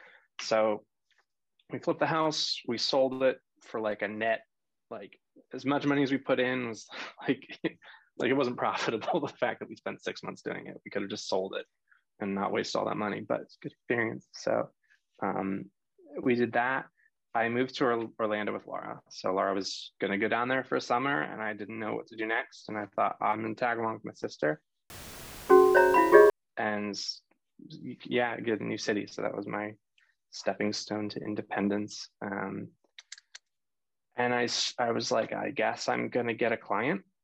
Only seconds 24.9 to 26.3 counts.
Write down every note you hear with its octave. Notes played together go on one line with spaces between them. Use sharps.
C#4 F#4 G#4
C5 C#5 E5 A#5
E4 F5 B5
F4 G4 G#4 C#5 D#5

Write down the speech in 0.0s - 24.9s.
So we flipped the house. We sold it for like a net, like as much money as we put in was like like it wasn't profitable. The fact that we spent six months doing it, we could have just sold it and not waste all that money. But it's good experience. So um, we did that I moved to Orlando with Laura. So Laura was going to go down there for a summer and I didn't know what to do next. And I thought I'm going to tag along with my sister